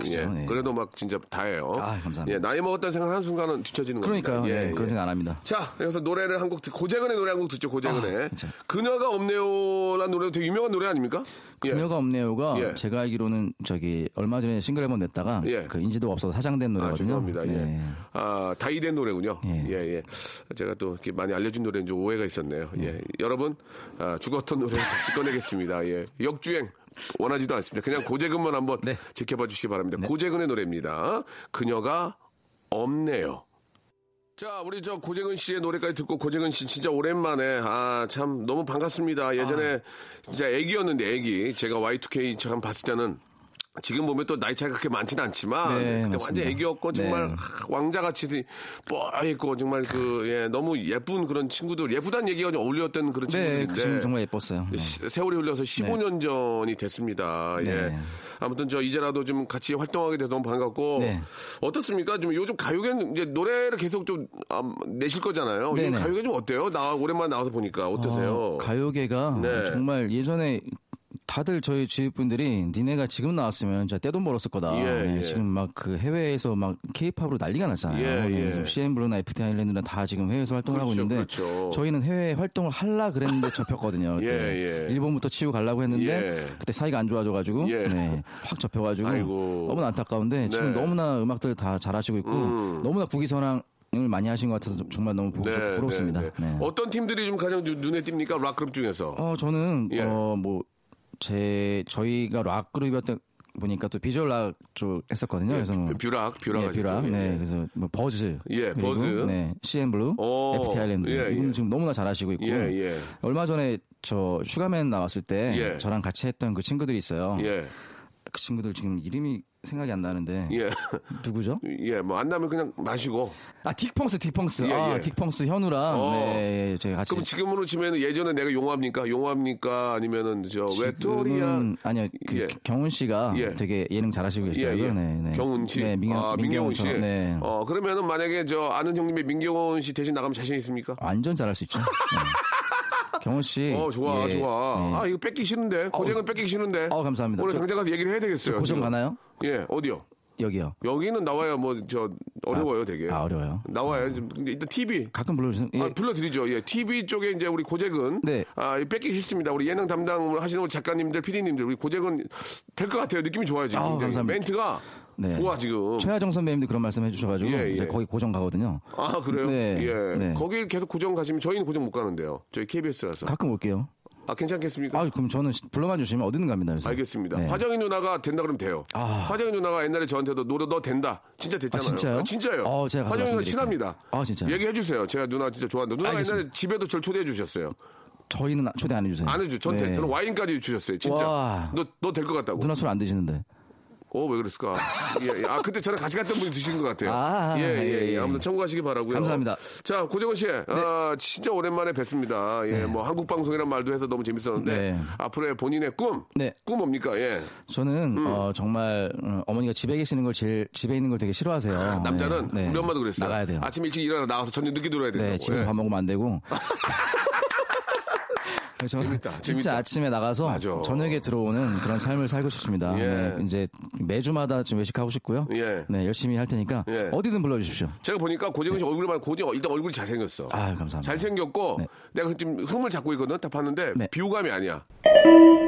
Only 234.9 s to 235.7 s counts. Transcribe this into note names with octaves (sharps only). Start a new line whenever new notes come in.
D#5
D5
E4